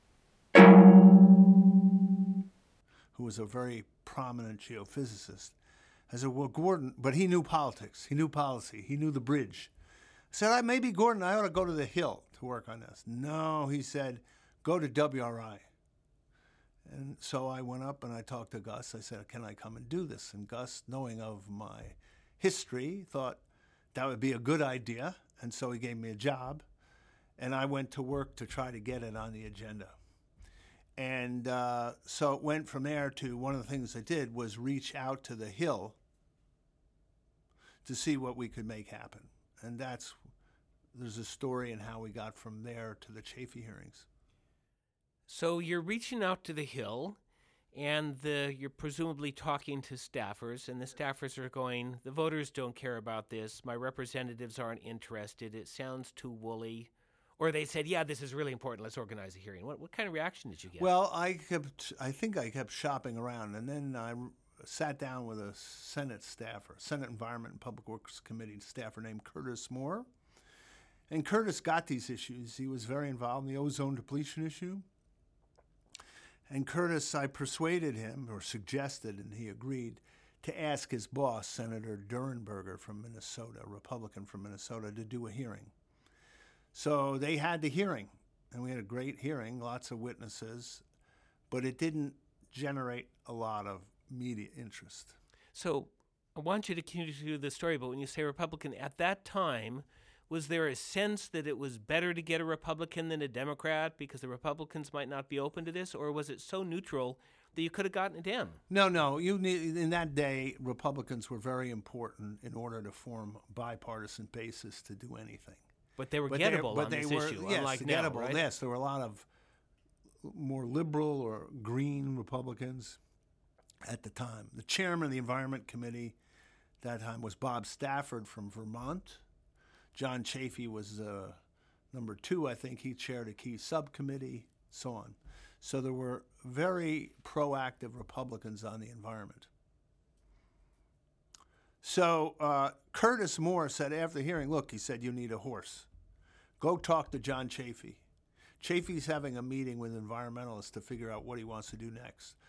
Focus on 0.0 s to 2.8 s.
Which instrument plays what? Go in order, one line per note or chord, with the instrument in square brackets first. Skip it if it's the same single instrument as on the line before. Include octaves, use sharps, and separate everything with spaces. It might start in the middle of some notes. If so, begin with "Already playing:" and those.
[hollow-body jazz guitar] F#3 G3 E4 A#4 C#5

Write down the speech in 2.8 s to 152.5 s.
who was a very prominent geophysicist. I said, well, Gordon, but he knew politics. He knew policy. He knew the bridge. I said, I, maybe Gordon, I ought to go to the Hill to work on this. No, he said, go to WRI. And so I went up and I talked to Gus. I said, can I come and do this? And Gus, knowing of my history, thought that would be a good idea. And so he gave me a job. And I went to work to try to get it on the agenda. And uh, so it went from there to one of the things I did was reach out to the Hill to see what we could make happen. And that's, there's a story in how we got from there to the Chafee hearings. So you're reaching out to the Hill, and the, you're presumably talking to staffers, and the staffers are going, the voters don't care about this. My representatives aren't interested. It sounds too woolly. Or they said, yeah, this is really important. Let's organize a hearing. What, what kind of reaction did you get? Well, I kept, I think I kept shopping around, and then I sat down with a Senate staffer, Senate Environment and Public Works Committee staffer named Curtis Moore. And Curtis got these issues. He was very involved in the ozone depletion issue. And Curtis, I persuaded him or suggested, and he agreed, to ask his boss, Senator Durenberger from Minnesota, Republican from Minnesota, to do a hearing. So they had the hearing, and we had a great hearing, lots of witnesses, but it didn't generate a lot of media interest. So I want you to continue the story, but when you say Republican, at that time, was there a sense that it was better to get a Republican than a Democrat because the Republicans might not be open to this, or was it so neutral that you could have gotten a Dem? No, no. You need, in that day, Republicans were very important in order to form bipartisan basis to do anything. But they were but gettable they, but they were, issue, yes, gettable. Now, right? Yes, there were a lot of more liberal or green Republicans at the time. The chairman of the Environment Committee that time was Bob Stafford from Vermont. John Chafee was uh, number two, I think. He chaired a key subcommittee, so on. So there were very proactive Republicans on the environment. So uh, Curtis Moore said after the hearing, look, he said, you need a horse. Go talk to John Chafee. Chafee's having a meeting with environmentalists to figure out what he wants to do next.